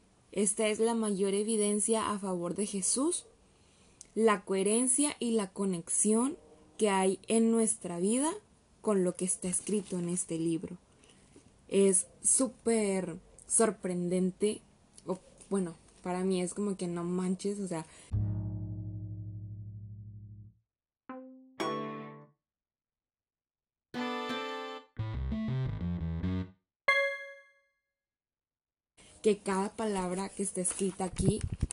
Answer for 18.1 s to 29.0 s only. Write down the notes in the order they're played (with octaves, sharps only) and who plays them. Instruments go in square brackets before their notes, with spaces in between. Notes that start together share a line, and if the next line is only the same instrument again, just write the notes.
[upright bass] A#1 G#2
[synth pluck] C4
[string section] D3 A3 [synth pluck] E4 G4 B4 [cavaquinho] C#6
[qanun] B3 [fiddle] D4 A4
[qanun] C4 G5 A5
[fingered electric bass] A2
C2
A3
C3
G#1
F2
E2
F#2
[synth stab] C#5 G#6 C7